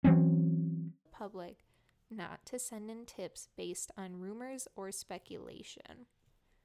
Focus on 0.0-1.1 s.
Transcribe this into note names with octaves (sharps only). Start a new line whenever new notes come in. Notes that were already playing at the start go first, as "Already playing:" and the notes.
E3 F#3 C4 C#4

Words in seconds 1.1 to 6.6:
public not to send in tips based on rumors or speculation.